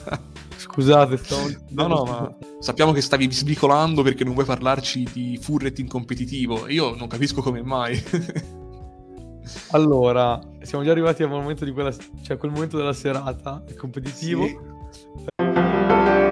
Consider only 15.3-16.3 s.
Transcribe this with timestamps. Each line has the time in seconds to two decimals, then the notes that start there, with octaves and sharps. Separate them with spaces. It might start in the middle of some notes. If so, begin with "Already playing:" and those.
15.39 C3 F3
15.56 C2 F3
15.73 C3 G3
15.89 C2 F4 A4
16.06 D4 G4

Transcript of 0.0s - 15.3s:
Scusate, stavo... No, no, ma... Sappiamo che stavi svicolando perché non vuoi parlarci di Furret in competitivo. Io non capisco come mai. allora, siamo già arrivati al momento di quella... Cioè, quel momento della serata, il competitivo. Sì.